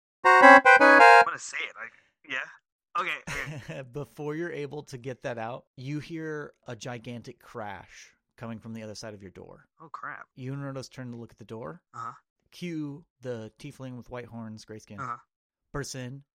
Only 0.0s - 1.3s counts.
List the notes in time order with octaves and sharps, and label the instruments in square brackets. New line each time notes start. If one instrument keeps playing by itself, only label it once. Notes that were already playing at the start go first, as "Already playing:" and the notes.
[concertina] F#4 C5 A#5
C4 C#4 C5 C#5 B5
B4 C5 G5
C#4 D#4 B4 C#5 G#5
A#4 C5 F5 G#5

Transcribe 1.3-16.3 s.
gonna say it. I, yeah. Okay. okay. before you're able to get that out, you hear a gigantic crash coming from the other side of your door. oh crap. You and Rhodos turn to look at the door. Uh huh. Q, the tiefling with white horns, gray skin, Uh huh. bursts in